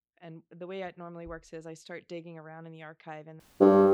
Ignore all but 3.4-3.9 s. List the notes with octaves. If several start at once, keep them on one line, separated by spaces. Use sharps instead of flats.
G2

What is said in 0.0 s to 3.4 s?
And the way it normally works is I start digging around in the archive, and